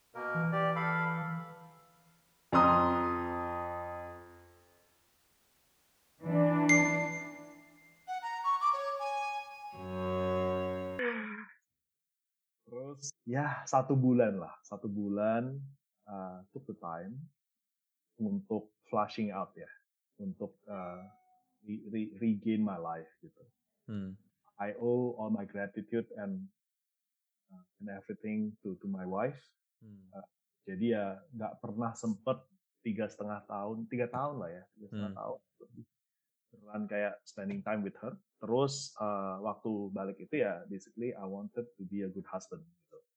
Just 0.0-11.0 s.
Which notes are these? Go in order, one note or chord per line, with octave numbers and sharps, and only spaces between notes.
B2 A#3 A#4
E3
G4 D5
A4 F5 B5
F2 A#5 C6 D#6
E3 D4
C7
F#5
A#5
C#6
D6
C#5
G#5
F#2 C#5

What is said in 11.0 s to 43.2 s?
Terus ya satu bulan lah, satu bulan uh, took the time untuk flushing out ya, untuk uh, re re regain my life gitu. Hmm. I owe all my gratitude and uh, and everything to to my wife. Hmm. Uh, jadi ya nggak pernah sempet tiga setengah tahun, tiga tahun lah ya, tiga setengah hmm. tahun beneran kayak spending time with her. Terus uh, waktu balik itu ya basically I wanted to be a good husband gitu.